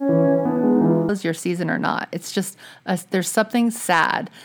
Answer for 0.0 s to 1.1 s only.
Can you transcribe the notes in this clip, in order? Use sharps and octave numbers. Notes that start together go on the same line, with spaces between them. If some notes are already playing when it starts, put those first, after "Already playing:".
Already playing: C#4
E3
E3
B3 D4
G#3 D4
D#4
E3 F4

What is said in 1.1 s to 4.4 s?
is your season or not. It's just a, there's something sad